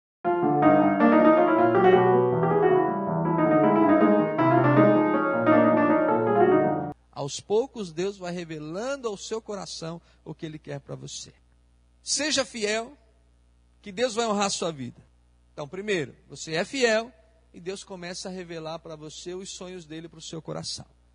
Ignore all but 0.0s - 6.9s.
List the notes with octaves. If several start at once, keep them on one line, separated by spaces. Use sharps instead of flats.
F3 F4
D3
G2 D#4
G2
A#3 D4
D#4
F3
D#4
C#4 F4
E4
A#2 F4
F#3 G4
F#4
B2 G4
B3
E2
G4
E3 G#4
F#4
C#3
E4
G3
E2
F3 E4
D#4
D3
D#4
G#3 E4
E4
G2
D#4
G#3 D#4
D#3
C3 E4
F4
C3
D4
G#3 D#4
F3
C#4
A#2
D#4
A#3 D4
D#4
F3
D4
C#4 D#4
A#2 A4
G3 G#4
F4
F#4
D3
D#4
F2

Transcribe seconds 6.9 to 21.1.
Aos poucos, Deus vai revelando ao seu coração o que Ele quer para você. Seja fiel, que Deus vai honrar a sua vida. Então, primeiro, você é fiel e Deus começa a revelar para você os sonhos dele para o seu coração.